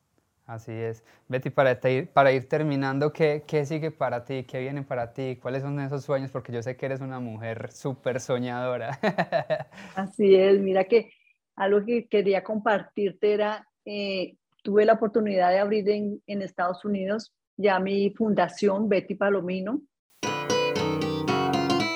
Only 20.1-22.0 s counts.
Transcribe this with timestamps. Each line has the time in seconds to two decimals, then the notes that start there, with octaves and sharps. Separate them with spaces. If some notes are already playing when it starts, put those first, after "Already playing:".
20.23 F2 D3 B4
20.50 B4
20.75 F#2 D#3 A4
21.01 G4
21.28 F#2 C#3 E3 F#4
21.53 F4
21.70 F4
21.80 E4